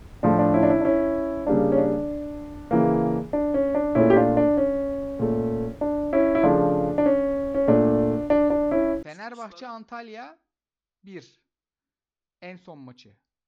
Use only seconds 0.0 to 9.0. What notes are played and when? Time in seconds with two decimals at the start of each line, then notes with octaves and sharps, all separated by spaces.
0.23 A2 F3 A3 D4
0.39 D4
0.54 C#4 E4
0.63 D4
0.69 C#4 E4
0.81 D4
0.85 C#4 E4
1.47 C#3 G3 A#3 D4
1.72 C#4
1.78 D4
2.71 C#3 E3 A#3
3.33 D4
3.54 C#4
3.75 D4
3.95 A#2 A3 C#4 E4
4.10 G4
4.16 D4 F4
4.37 D4
4.57 C#4
5.19 A#2 A3
5.81 D4
6.13 C#4 E4
6.35 E4
6.43 C#3 F3 A3 D4
6.98 D4
7.06 C#4
7.55 C#4
7.68 A#2 A3 D4
8.30 D4
8.50 D4
8.71 C#4 E4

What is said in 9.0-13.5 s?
Fenerbahçe. Antalya 1. En son maçı.